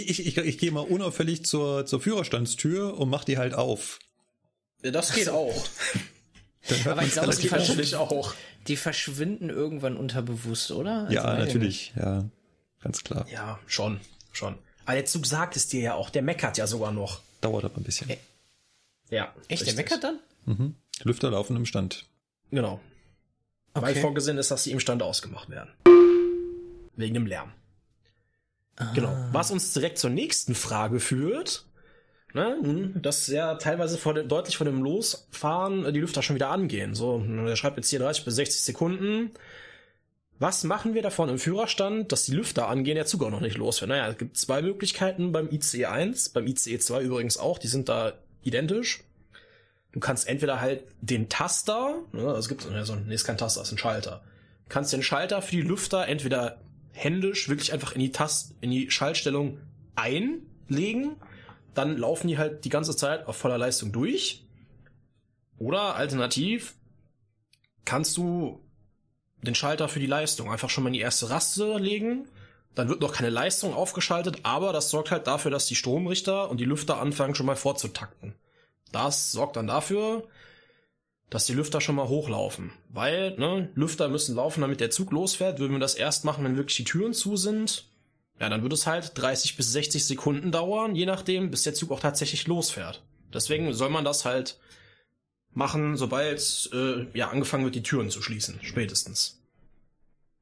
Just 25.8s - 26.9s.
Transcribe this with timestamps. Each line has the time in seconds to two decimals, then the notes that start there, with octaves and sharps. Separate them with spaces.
25.86 F4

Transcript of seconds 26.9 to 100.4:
Wegen dem Lärm. Genau. Was uns direkt zur nächsten Frage führt. Ne, dass ja teilweise vor dem, deutlich vor dem Losfahren die Lüfter schon wieder angehen. So, er schreibt jetzt hier 30 bis 60 Sekunden. Was machen wir davon im Führerstand, dass die Lüfter angehen, der Zug auch noch nicht losfährt? Naja, es gibt zwei Möglichkeiten beim ICE 1, beim ICE 2 übrigens auch, die sind da identisch. Du kannst entweder halt den Taster, ne, also es gibt, also, nee, ist kein Taster, ist ein Schalter. Du kannst den Schalter für die Lüfter entweder händisch wirklich einfach in die Tast, in die Schaltstellung einlegen, dann laufen die halt die ganze Zeit auf voller Leistung durch. Oder alternativ kannst du den Schalter für die Leistung einfach schon mal in die erste Raste legen. Dann wird noch keine Leistung aufgeschaltet, aber das sorgt halt dafür, dass die Stromrichter und die Lüfter anfangen schon mal vorzutakten. Das sorgt dann dafür, dass die Lüfter schon mal hochlaufen. Weil, ne, Lüfter müssen laufen, damit der Zug losfährt. Würden wir das erst machen, wenn wirklich die Türen zu sind, ja, dann würde es halt 30 bis 60 Sekunden dauern, je nachdem, bis der Zug auch tatsächlich losfährt. Deswegen soll man das halt machen, sobald äh, ja angefangen wird, die Türen zu schließen, spätestens.